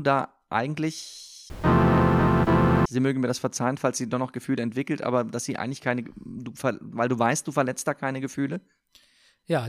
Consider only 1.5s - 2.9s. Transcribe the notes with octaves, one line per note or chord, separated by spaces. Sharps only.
E2 C3 F3 A3 D#4
D#4
D#4
E2 C3 F3 A3 E4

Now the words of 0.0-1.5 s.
da eigentlich,